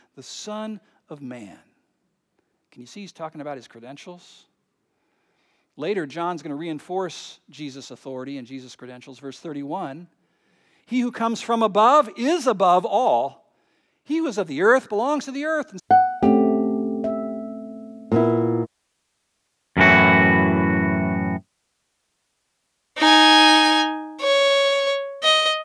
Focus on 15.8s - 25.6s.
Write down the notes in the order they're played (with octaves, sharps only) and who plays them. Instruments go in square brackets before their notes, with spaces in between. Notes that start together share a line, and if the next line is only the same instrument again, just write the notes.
[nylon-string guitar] F#5
[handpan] A3 C4 C#4 [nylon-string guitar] G4
[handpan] E5
[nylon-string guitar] A#2 B3 E4
[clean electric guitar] F#2 A2 E3 F#4
[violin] D#4 G#5
C#5
D#5